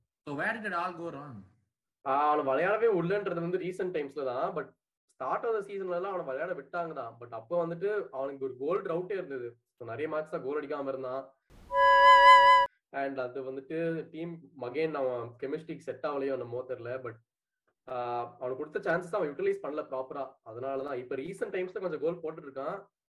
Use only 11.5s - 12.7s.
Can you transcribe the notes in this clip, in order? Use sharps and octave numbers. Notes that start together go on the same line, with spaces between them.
C#5 B5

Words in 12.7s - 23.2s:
அண்ட் அது வந்துட்டு டீம் மகேன் அவன் கெமிஸ்ட்ரிக்கு செட் ஆகலையோ அந்த தெரியல. பட் அவனுக்கு கொடுத்த சான்சஸ் அவன் யூட்டிலைஸ் பண்ணல ப்ராப்பரா அதனாலதான் இப்ப ரீசெண்ட் டைம்ஸ்ல கொஞ்சம் கோல் போட்டுட்டு இருக்கான்